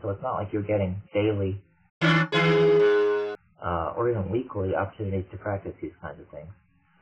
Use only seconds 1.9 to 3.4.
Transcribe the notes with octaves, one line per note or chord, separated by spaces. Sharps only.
D#3 C#4 D4
D#3 E3 G#4
G#2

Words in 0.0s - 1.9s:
So it's not like you're getting daily